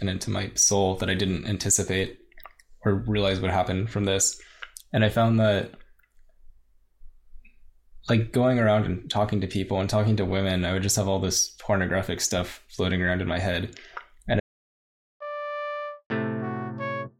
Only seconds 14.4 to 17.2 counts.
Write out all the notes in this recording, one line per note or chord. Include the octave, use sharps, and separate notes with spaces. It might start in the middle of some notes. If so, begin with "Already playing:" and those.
D5
A2 C3 A3
F#4
C#5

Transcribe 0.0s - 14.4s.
and into my soul that I didn't anticipate or realize what happened from this. And I found that like going around and talking to people and talking to women, I would just have all this pornographic stuff floating around in my head. And